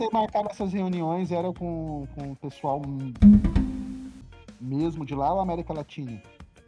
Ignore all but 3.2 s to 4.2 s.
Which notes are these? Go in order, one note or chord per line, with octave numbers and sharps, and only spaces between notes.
G#3
C4
E4
C4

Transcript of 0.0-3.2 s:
você marcava essas reuniões, era com, com o pessoal